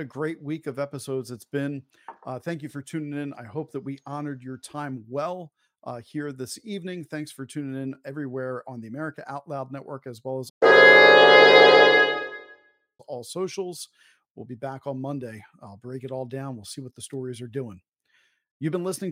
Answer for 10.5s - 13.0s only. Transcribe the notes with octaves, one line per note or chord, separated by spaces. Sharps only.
C2 F#2 D3 G#4